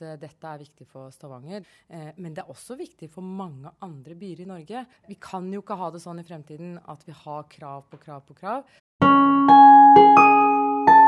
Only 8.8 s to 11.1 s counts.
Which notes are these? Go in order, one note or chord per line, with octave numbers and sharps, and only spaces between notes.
C#4
G#5
G#4
D#6
A5